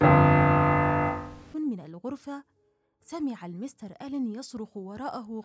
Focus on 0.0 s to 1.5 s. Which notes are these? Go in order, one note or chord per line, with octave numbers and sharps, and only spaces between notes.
G1 F2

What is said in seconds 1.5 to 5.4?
من الغرفة سمع المستر ألين يصرخ وراءه